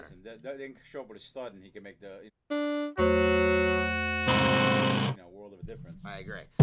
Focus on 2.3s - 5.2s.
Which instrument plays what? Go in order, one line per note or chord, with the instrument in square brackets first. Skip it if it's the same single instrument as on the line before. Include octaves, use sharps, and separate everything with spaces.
[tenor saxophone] D4
[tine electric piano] E2 A3 C5 [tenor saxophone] F#3 [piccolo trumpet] F#4
[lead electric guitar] C2 G#2 [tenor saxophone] C4